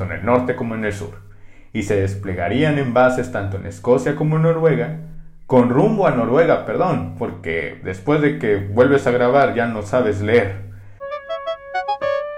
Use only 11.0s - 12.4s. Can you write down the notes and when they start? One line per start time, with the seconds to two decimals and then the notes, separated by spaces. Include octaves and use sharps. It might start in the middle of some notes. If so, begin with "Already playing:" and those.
Already playing: C#5
11.11 D5
11.30 E5
11.47 E5
11.75 F#5
11.88 G#5
12.02 C#5 D5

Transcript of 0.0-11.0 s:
en el norte como en el sur y se desplegarían en bases tanto en Escocia como en Noruega, con rumbo a Noruega, perdón, porque después de que vuelves a grabar ya no sabes leer,